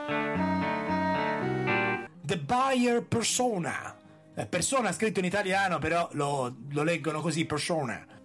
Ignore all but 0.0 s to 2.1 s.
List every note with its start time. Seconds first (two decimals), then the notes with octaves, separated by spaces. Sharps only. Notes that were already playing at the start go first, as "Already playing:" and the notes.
Already playing: D4
0.08 D3 A3
0.35 F#2 D#4
0.61 D3 A3
0.88 F#2 D#4
1.14 D3 A3
1.41 C2 F#4
1.67 A#2 G3 D4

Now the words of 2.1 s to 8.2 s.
the buyer persona. Eh, persona scritto in italiano, però lo, lo leggono così, persona.